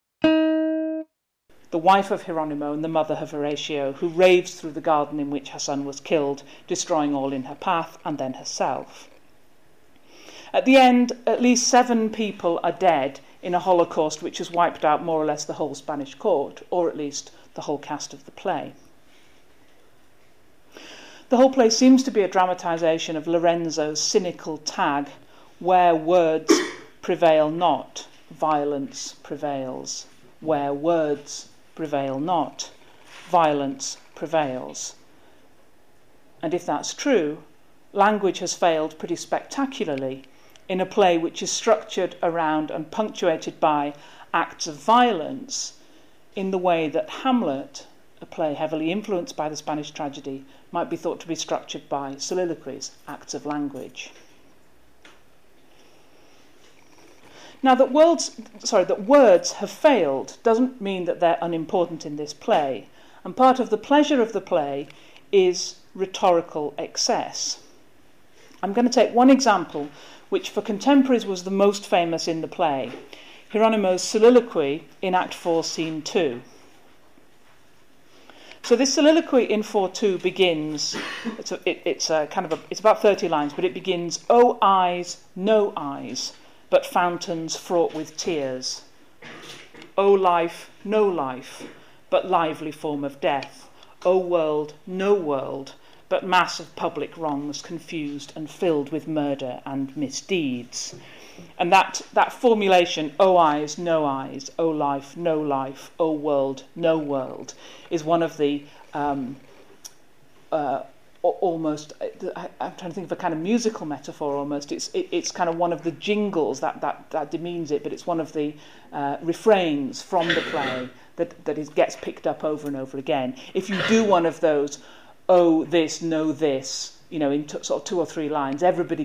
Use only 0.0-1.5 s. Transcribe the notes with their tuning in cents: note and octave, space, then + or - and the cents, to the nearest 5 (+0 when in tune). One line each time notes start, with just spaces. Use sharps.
D#4 +30